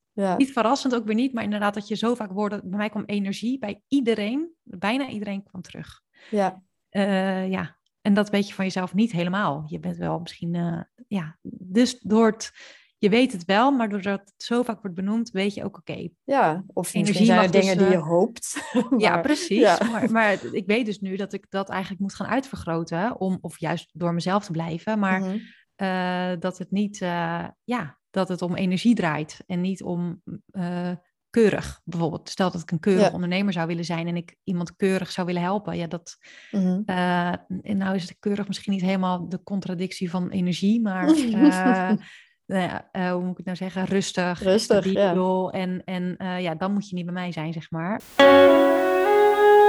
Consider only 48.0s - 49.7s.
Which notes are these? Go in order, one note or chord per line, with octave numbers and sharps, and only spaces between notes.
C#4 F#4
E4
F#4
G#4
G#4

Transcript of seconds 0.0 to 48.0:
Ja. Niet verrassend ook weer niet, maar inderdaad dat je zo vaak woorden... Bij mij kwam energie, bij iedereen, bijna iedereen kwam terug. ja. Eh, ja, en dat weet je van jezelf niet helemaal. Je bent wel misschien, eh, ja, dus door het je weet het wel, maar doordat het zo vaak wordt benoemd, weet je ook oké. Ja, of zijn er dingen dus, die je eh, hoopt. ja, precies. ja. Maar, maar ik weet dus nu dat ik dat eigenlijk moet gaan uitvergroten, om, of juist door mezelf te blijven, maar Mhm. dat het niet, ja, dat het om energie draait en niet om eh, keurig. Bijvoorbeeld, stel dat ik een keurig Ja. ondernemer zou willen zijn en ik iemand keurig zou willen helpen. Ja, dat, Mhm. eh, en nou is het keurig misschien niet helemaal de contradictie van energie, maar eh, nou hoe moet ik het nou zeggen? Rustig, Rustig, ja. En, en ja, dan moet je niet bij mij zijn, zeg maar.